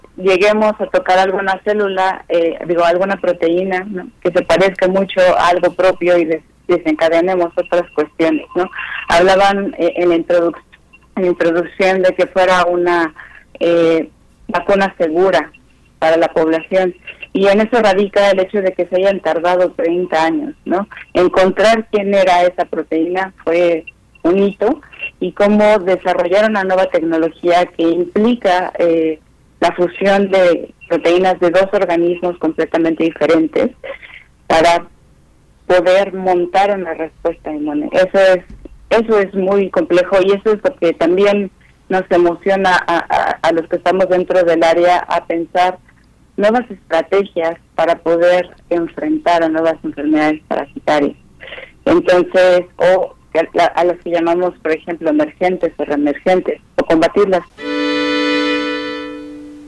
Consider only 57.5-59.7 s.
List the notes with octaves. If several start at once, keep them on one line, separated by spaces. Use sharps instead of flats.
D4 A4 B4